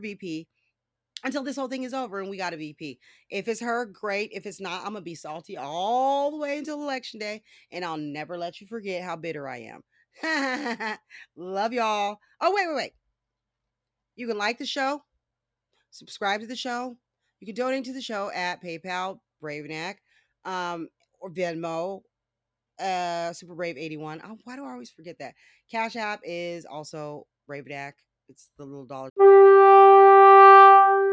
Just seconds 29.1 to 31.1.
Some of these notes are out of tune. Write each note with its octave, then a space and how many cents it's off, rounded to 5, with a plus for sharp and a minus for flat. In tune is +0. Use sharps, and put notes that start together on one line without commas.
G4 +0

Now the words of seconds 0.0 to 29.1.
VP until this whole thing is over and we got a VP. If it's her, great. If it's not, I'm gonna be salty all the way until election day, and I'll never let you forget how bitter I am. Love y'all. Oh wait, wait, wait. You can like the show subscribe to the show. You can donate to the show at PayPal, Bravenac, um, or Venmo, uh, Super Brave 81. Oh, why do I always forget that? Cash App is also Bravenac. It's the little dollar